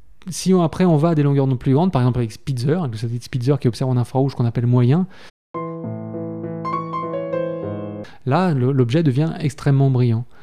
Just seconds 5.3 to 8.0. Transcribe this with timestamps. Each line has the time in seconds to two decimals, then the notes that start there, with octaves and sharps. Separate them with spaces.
5.54 E3 C6
5.84 A2
6.14 E3
6.43 E3
6.65 C6
6.73 E3 C#6
6.93 C6
7.03 E3
7.13 C#5
7.33 E3 C5
7.63 G#2